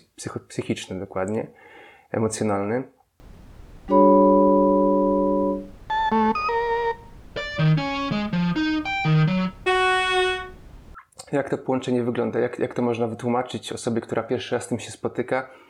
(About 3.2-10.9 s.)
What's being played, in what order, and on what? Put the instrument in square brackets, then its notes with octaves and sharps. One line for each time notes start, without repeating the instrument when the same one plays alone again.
[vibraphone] G3 D4 F#4 G#4 C#5 B5
[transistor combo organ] A5
A3
D#6
A#4
[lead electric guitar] D5
D#3
C#4
G#3
F3
D#4
G5
D#3
F#3
[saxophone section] F#4